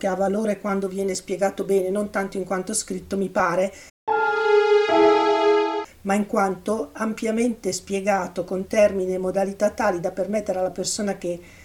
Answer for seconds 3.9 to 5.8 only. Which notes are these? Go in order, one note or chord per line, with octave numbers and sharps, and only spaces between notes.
G#4 A4 G#5 A5 F6
E4 A4 F5 G#5 A5 E6